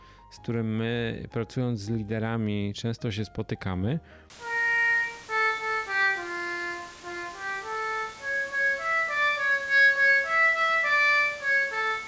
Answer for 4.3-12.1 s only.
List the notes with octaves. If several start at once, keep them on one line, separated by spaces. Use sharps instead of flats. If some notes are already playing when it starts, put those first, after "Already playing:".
A#4
A4
A4
G4
F4
F4
G4
A4
C#5
C#5
E5
D5
C#5
C#5
C#5
E5
E5
D5
C#5
A4